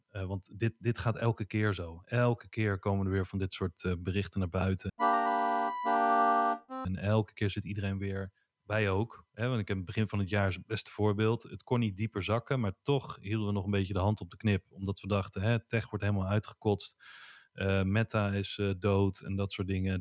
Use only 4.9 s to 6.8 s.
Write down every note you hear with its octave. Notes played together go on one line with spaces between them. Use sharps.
A#3 D4 G4 B5
A#5
B5
A#3 D4 G4
C4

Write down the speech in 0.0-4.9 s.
Eh, want dit, dit gaat elke keer zo. Elke keer komen er weer van dit soort eh, berichten naar buiten.